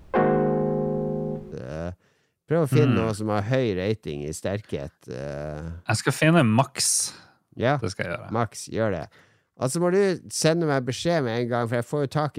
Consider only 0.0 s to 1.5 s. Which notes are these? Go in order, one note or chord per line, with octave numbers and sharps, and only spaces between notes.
D#3 G#3 A#3 F#4 G#4 C5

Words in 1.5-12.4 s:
Eh, prøv å finne Mm. noe som har høy rating i sterkhet. eh. Jeg skal finne maks. ja. Det skal jeg gjøre. Max, gjør det. Og så må du sende meg beskjed med en gang, for jeg får jo tak